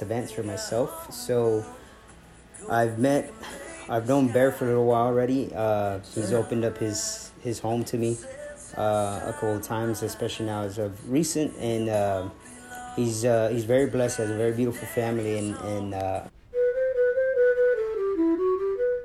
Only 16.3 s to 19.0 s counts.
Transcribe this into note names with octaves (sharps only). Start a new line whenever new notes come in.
B4
C5
B4
C5
B4
B4
A4
G4
E4
F#4
G4
B4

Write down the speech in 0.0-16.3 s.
events for myself. So, I've met, I've known Bear for a little while already. Uh, he's opened up his his home to me uh, a couple of times, especially now as of recent, and uh, he's uh, he's very blessed. Has a very beautiful family, and and uh,